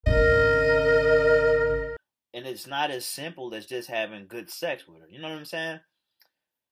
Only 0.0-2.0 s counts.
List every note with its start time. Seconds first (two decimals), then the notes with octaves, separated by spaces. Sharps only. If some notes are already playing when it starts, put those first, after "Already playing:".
0.07 G#1 C#3 A#4 D#5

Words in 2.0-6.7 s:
and it's not as simple as just having good sex with her. You know what I'm saying?